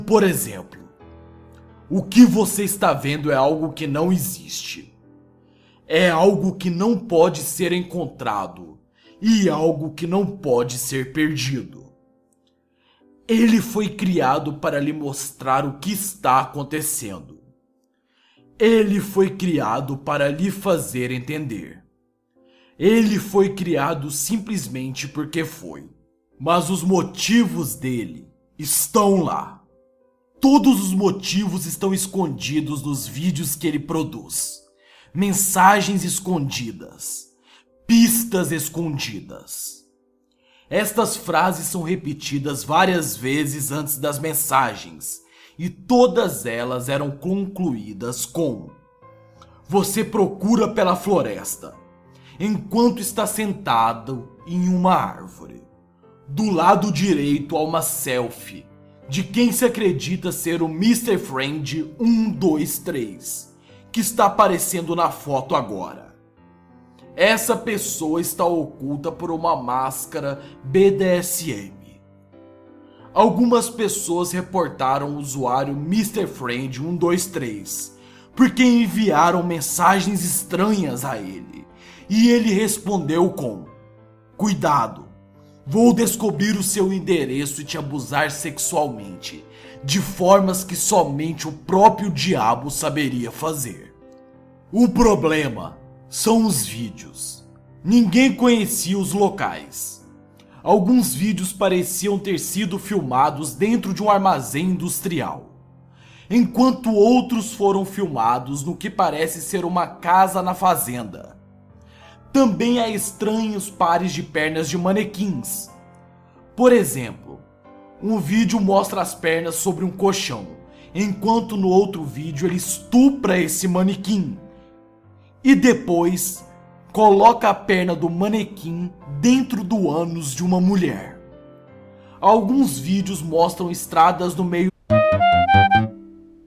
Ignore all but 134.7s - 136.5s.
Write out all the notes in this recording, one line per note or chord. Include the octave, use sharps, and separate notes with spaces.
A2 D#5
G2
F5
F2
G5
G2
G5
A2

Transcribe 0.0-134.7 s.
por exemplo: O que você está vendo é algo que não existe. É algo que não pode ser encontrado e algo que não pode ser perdido. Ele foi criado para lhe mostrar o que está acontecendo. Ele foi criado para lhe fazer entender. Ele foi criado simplesmente porque foi. Mas os motivos dele estão lá. Todos os motivos estão escondidos nos vídeos que ele produz. Mensagens escondidas. Pistas escondidas. Estas frases são repetidas várias vezes antes das mensagens, e todas elas eram concluídas com: Você procura pela floresta, enquanto está sentado em uma árvore. Do lado direito há uma selfie de quem se acredita ser o Mr. Friend 123, que está aparecendo na foto agora. Essa pessoa está oculta por uma máscara BDSM. Algumas pessoas reportaram o usuário Mr. Friend 123 porque enviaram mensagens estranhas a ele. E ele respondeu com: Cuidado, vou descobrir o seu endereço e te abusar sexualmente, de formas que somente o próprio diabo saberia fazer. O problema são os vídeos. Ninguém conhecia os locais. Alguns vídeos pareciam ter sido filmados dentro de um armazém industrial, enquanto outros foram filmados no que parece ser uma casa na fazenda. Também há estranhos pares de pernas de manequins. Por exemplo, um vídeo mostra as pernas sobre um colchão, enquanto no outro vídeo ele estupra esse manequim e depois coloca a perna do manequim dentro do ânus de uma mulher. Alguns vídeos mostram estradas no meio